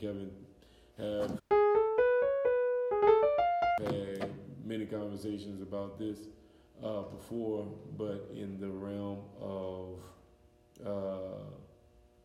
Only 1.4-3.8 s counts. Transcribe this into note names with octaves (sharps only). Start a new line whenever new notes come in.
G#4
A4
B4
C#5
B4
G#4
G#4
A4
D5
F5
F5